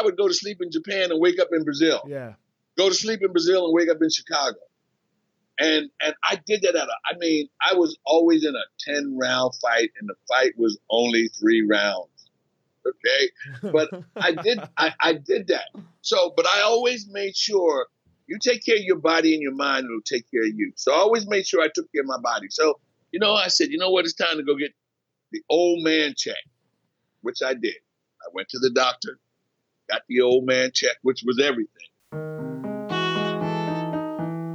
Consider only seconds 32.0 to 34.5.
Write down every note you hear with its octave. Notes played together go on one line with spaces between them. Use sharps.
D#3
C3
G#3
E3 F#4
G#3
E3 A4
D#4
D#4
E3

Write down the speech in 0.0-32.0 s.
would go to sleep in Japan and wake up in Brazil. Yeah, go to sleep in Brazil and wake up in Chicago. And and I did that at a I mean, I was always in a 10 round fight and the fight was only 3 rounds. Okay? But I did I, I did that. So but I always made sure you take care of your body and your mind, it'll take care of you. So I always made sure I took care of my body. So, you know, I said, you know what, it's time to go get the old man check, which I did. I went to the doctor, got the old man check, which was everything.